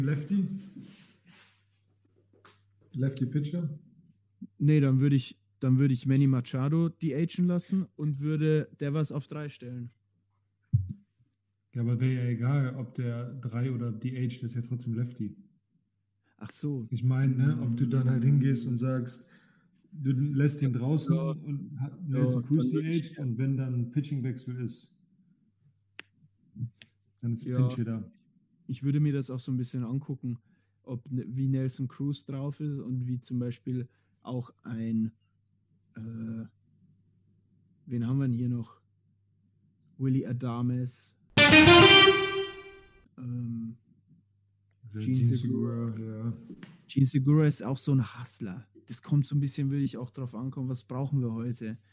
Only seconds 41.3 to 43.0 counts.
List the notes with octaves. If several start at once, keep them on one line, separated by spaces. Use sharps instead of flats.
D4
D#4
F4
G4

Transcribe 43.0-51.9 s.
ähm, Gene Gene Segura. Segura, ja. Gene Segura ist auch so ein Hustler. Das kommt so ein bisschen, würde ich auch drauf ankommen, was brauchen wir heute?